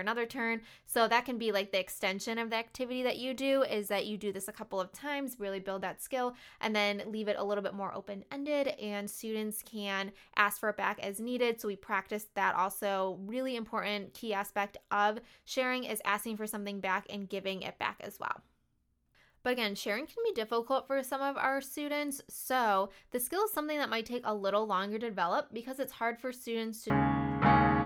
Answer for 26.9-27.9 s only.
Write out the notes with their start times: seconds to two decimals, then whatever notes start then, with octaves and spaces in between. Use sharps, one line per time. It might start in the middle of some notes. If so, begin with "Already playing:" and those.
Already playing: D#2 C#3 G#3 C#4
27.42 D#2 C#3 G#3 C#4